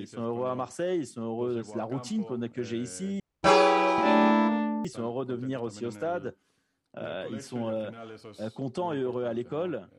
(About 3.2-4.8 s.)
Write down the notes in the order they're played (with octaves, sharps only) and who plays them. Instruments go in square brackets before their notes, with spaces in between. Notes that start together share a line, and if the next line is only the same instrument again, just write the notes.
[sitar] F#3 G4 G#4 [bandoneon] E4 [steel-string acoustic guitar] B4 C#5 G5
[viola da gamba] A3 D4 [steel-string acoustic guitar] A#3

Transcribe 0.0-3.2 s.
Ils sont heureux à Marseille. Ils sont heureux de la routine que j'ai ici.